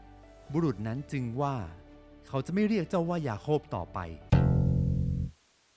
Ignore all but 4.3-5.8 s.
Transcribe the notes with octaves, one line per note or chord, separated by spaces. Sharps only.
F1 D#2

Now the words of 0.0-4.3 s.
บุรุษนั้นจึงว่าเขาจะไม่เรียกเจ้าว่ายาโคบต่อไป